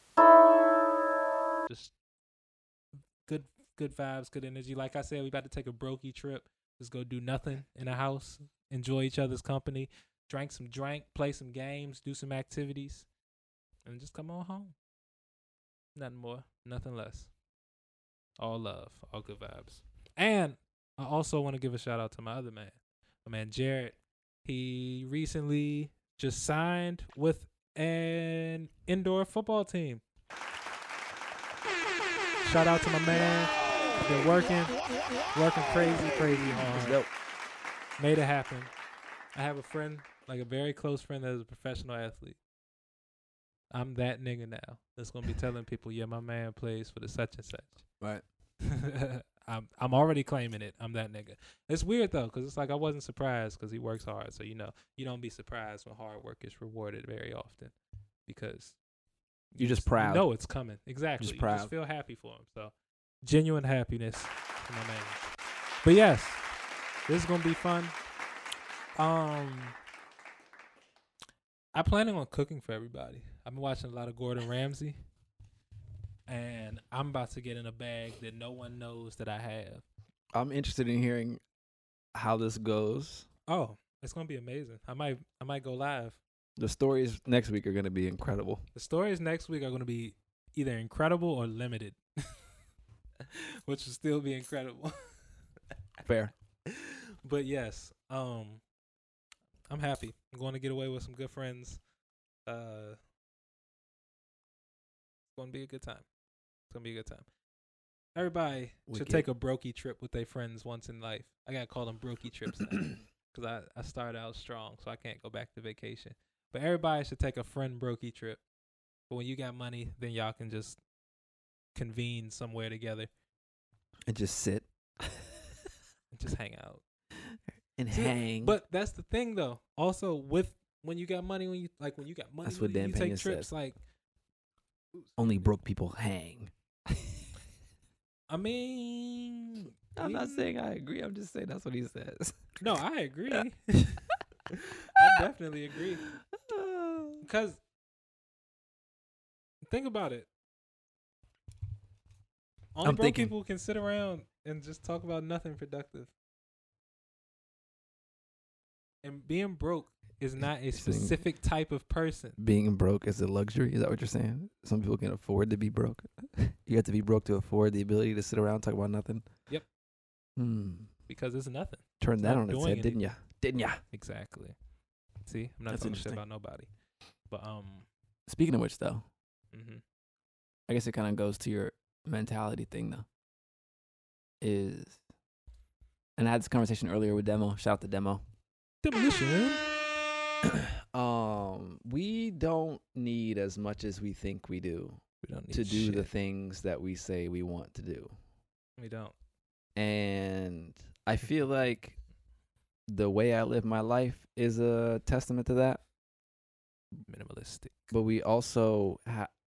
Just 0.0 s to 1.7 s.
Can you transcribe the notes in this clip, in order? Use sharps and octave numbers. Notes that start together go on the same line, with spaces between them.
D#4 E4 A4 C#5